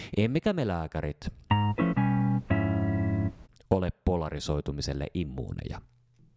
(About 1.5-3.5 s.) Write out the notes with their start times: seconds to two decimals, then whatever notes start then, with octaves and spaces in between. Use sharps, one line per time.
1.51 G#2 A#5
1.78 F3 A3 C#4 E4 B4
1.96 B2 G3 C#4 G#5
2.50 F2 G#2 C#4 E4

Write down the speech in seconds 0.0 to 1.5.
emmekä me lääkärit